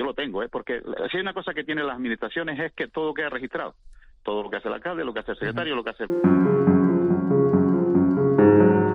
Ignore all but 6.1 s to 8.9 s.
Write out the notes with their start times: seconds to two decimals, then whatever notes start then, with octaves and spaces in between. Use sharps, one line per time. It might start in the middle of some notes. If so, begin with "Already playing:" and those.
Already playing: F3
6.24 F#2
6.45 C#3
6.67 F#2
6.89 F3
7.10 F#2
7.31 C#3
7.53 F#2
7.73 F3
7.95 F#2
8.17 C#3
8.38 G#2
8.60 F#3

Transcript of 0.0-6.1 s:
lo tengo, ¿eh? Porque si hay una cosa que tienen las administraciones es que todo queda registrado. Todo lo que hace el alcalde, lo que hace el secretario, lo que hace el